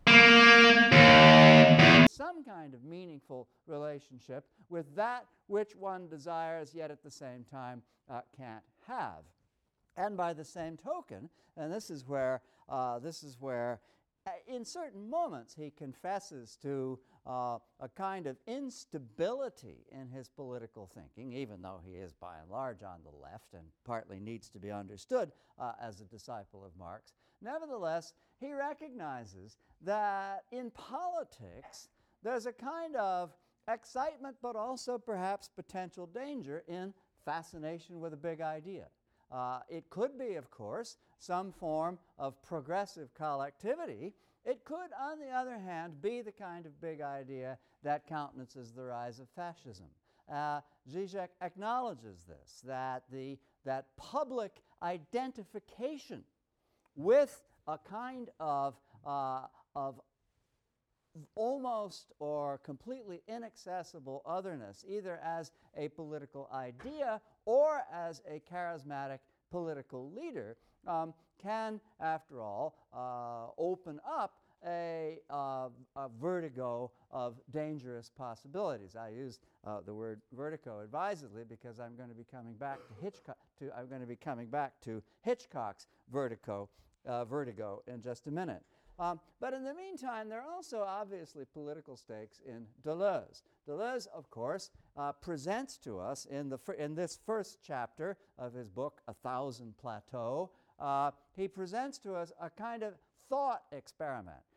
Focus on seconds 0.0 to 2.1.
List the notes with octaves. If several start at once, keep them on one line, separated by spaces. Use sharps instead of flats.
A#3
D#2
E2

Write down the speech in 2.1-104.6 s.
some kind of meaningful relationship with that which one desires, yet at the same time uh, can't have. And by the same token, and this is where, uh, this is where in certain moments, he confesses to uh, a kind of instability in his political thinking, even though he is by and large on the left and partly needs to be understood uh, as a disciple of Marx. Nevertheless, he recognizes that in politics, there's a kind of excitement, but also perhaps potential danger in fascination with a big idea. Uh, it could be, of course, some form of progressive collectivity. It could, on the other hand, be the kind of big idea that countenances the rise of fascism. Uh, Zizek acknowledges this, that, the, that public identification with a kind of, uh, of almost or completely inaccessible otherness, either as a political idea or as a charismatic political leader, um, can, after all, uh, open up a, uh, a, vertigo of dangerous possibilities. I use uh, the word vertigo advisedly because I'm going to be coming back to Hitchcock. To, I'm going to be coming back to Hitchcock's vertigo, uh, vertigo in just a minute. Um, but in the meantime, there are also obviously political stakes in Deleuze. Deleuze, of course, uh, presents to us in, the fir- in this first chapter of his book, A Thousand Plateaus, uh, he presents to us a kind of thought experiment,